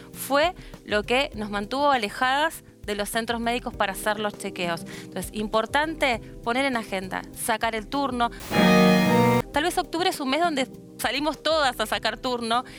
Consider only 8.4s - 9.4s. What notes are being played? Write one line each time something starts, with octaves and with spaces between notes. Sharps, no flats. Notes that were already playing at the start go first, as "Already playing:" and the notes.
D#3 F#3 A#3 D#4 G#5
B2 A#3 A#5